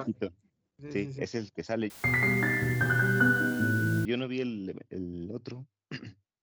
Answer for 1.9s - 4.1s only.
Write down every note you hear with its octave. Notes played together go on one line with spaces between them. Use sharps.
B2 C7
B6
G3 C7
D#4 A6
B2
B2 G6
F#6
G3 G6
B3 F#6
D#4
A2
E3